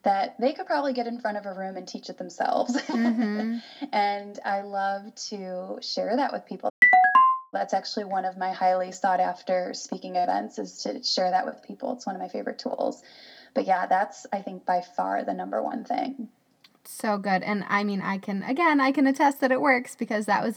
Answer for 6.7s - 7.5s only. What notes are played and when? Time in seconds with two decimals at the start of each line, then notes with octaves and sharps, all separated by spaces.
6.82 B6
6.93 F#5
7.04 G#6
7.15 C6